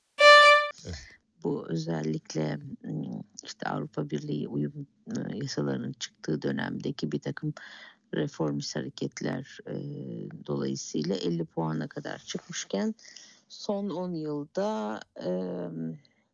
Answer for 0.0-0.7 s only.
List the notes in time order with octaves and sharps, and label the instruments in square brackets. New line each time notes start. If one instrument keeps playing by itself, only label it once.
[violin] D5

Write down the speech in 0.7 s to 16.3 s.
Evet. Bu özellikle işte Avrupa Birliği uyum e, yasalarının çıktığı dönemdeki bir takım reformist hareketler e, dolayısıyla 50 puana kadar çıkmışken son 10 yılda e,